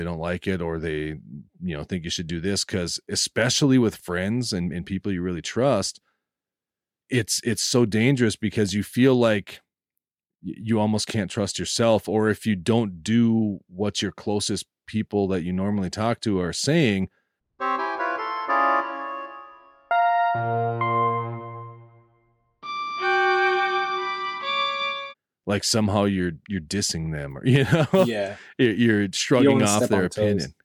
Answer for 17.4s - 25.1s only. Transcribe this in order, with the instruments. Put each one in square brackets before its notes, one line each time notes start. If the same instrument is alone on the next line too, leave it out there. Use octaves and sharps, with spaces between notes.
[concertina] C4 G4 C5 C#5 C#6
E4 G4 G5 G#5
E4 F4 B4 C#5
A4 C6
C#4 E4 F4 G#4 C#5 D5
C#5
[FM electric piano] F5 [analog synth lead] A#5
[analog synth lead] A#2
[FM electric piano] C6
[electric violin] D6
[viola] F#4 G5
B5
[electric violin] C#5 [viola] D6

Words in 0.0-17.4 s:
don't like it or they you know think you should do this because especially with friends and, and people you really trust it's it's so dangerous because you feel like you almost can't trust yourself or if you don't do what your closest people that you normally talk to are saying